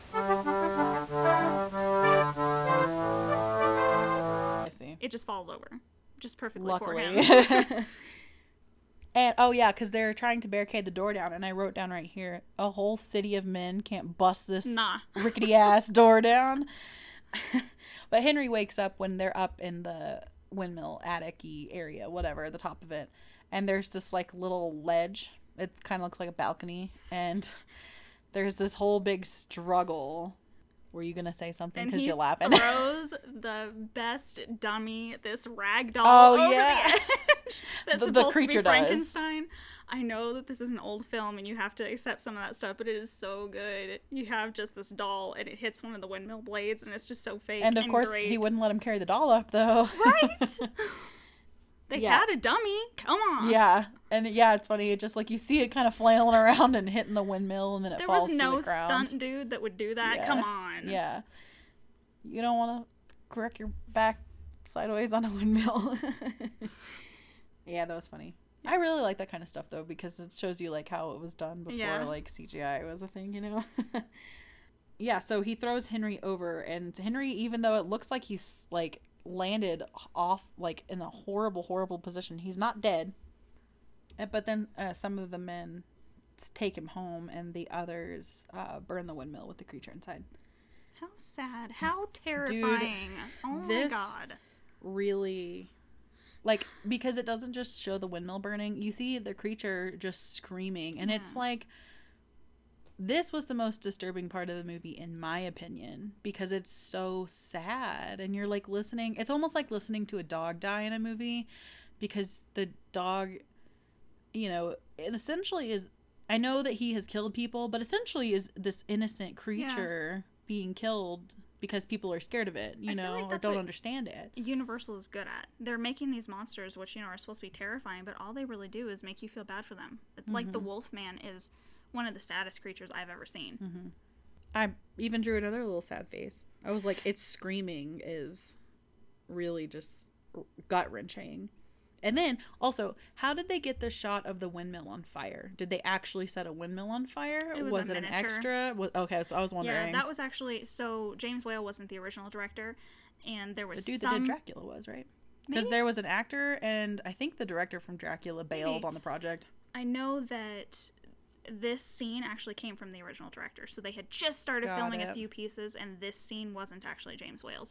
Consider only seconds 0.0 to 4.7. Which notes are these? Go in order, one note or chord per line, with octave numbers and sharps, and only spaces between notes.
G3 A4
G4
G3 D4
E4
D3 D4
D4
D3
E4
G3
G3
D3 D5
D3
E3 C5
A2
A3 D5
A2 D5
C5
E3
A2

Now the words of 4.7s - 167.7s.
I see. It just falls over. Just perfectly for him. and oh yeah, because they're trying to barricade the door down, and I wrote down right here: a whole city of men can't bust this Nah. rickety ass door down. but Henry wakes up when they're up in the windmill attic area, whatever, the top of it, and there's this like little ledge. It kind of looks like a balcony, and there's this whole big struggle. Were you gonna say something because you're laughing? throws the best dummy, this rag doll, Oh, over yeah. the edge. That's The- the creature be does. Frankenstein. I know that this is an old film and you have to accept some of that stuff, but it is so good. You have just this doll and it hits one of the windmill blades and it's just so fake. and of course, great. he wouldn't let him carry the doll up though. Right? they Yeah. had a dummy. Come on. Yeah, and yeah, it's funny. It just like you see it kind of flailing around and hitting the windmill, and then it There falls was no to the ground. stunt dude that would do that. Yeah. Come on. Yeah, you don't want to correct your back sideways on a windmill. yeah, that was funny. I really like that kind of stuff though because it shows you like how it was done before Yeah. like CGI was a thing, you know. yeah, so he throws Henry over, and Henry, even though it looks like he's like landed off like in a horrible, horrible position, he's not dead. Uh, But then uh, some of the men take him home, and the others uh, burn the windmill with the creature inside. How sad. How terrifying. oh this- my god. Really, like because it doesn't just show the windmill burning; you see the creature just screaming, and it's like this was the most disturbing part of the movie, in my opinion, because it's so sad, and you're like listening. It's almost like listening to a dog die in a movie, because the dog, you know, it essentially is. I know that he has killed people, but essentially is this innocent creature being killed because people are scared of it, you I know, like or don't understand it. Universal is good at. They're making these monsters, which you know are supposed to be terrifying, but all they really do is make you feel bad for them. Like Mm-hmm. the Wolf Man is one of the saddest creatures I've ever seen. Mm-hmm. I even drew another little sad face. I was like, its screaming is really just gut wrenching. And then also, how did they get the shot of the windmill on fire? Did they actually set a windmill on fire? It was a it an extra? Was, okay, so I was wondering. Yeah, that was actually so. James Whale wasn't the original director, and there was the dude some. that did Dracula was right. Because there was an actor, and I think the director from Dracula bailed Maybe. on the project. I know that this scene actually came from the original director, so they had just started Got filming a few pieces, and this scene wasn't actually James Whale's.